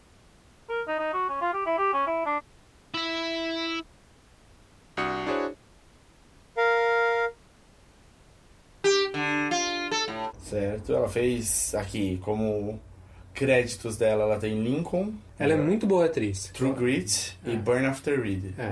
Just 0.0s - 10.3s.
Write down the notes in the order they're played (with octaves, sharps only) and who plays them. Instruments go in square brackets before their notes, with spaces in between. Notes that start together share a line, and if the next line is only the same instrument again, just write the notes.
[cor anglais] A#4
D#4
D#4
F#4
C#4
F4
G4
E4
G4
C#4
E4
D4
[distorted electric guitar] E4 E5
[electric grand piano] C2 D4 F#4 D#6 C#7
D4 E4 F#4 G#4 C5 C#5
[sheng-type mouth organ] A#4 F5
[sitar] G4
D3
F4
A4
A2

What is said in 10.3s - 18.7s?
Certo. Ela fez aqui como créditos dela, ela tem Lincoln. Ela é muito boa atriz. True Grit é. e Burn After Read, é.